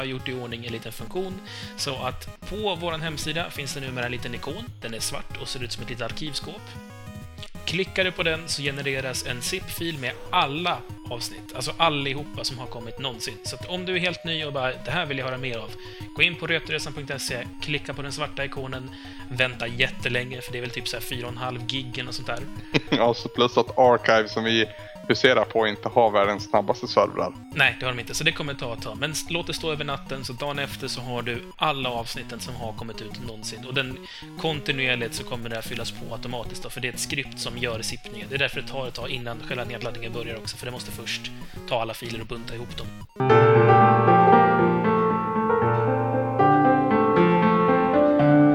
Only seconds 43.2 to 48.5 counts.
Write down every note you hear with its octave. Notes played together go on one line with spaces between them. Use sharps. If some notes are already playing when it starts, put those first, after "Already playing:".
Already playing: C3
A#2 A4
A#2
G4
A3
F3 G4
G4
A#3
F3
A3
A3
A3
A#4
A#2 A4
C4
C4
D3 G4
C4
A3
F3
A3
C4
D4
D3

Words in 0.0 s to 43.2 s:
jag gjort i ordning en liten funktion så att på vår hemsida finns det numera en liten ikon. Den är svart och ser ut som ett litet arkivskåp. Klickar du på den så genereras en zip-fil med alla avsnitt, alltså allihopa som har kommit någonsin. Så att om du är helt ny och bara “det här vill jag höra mer av”, gå in på rötresan.se, klicka på den svarta ikonen, vänta jättelänge, för det är väl typ så här 4,5 gig och sånt där. Ja, så plus att Archive som vi huserar på inte har världens snabbaste servrar. Nej, det har de inte, så det kommer ta ett tag. Men låt det stå över natten, så dagen efter så har du alla avsnitten som har kommit ut någonsin. Och den kontinuerligt så kommer det här fyllas på automatiskt då, för det är ett skript som gör sippningen. Det är därför det tar ett tag innan själva nedladdningen börjar också, för det måste först ta alla filer och bunta ihop dem.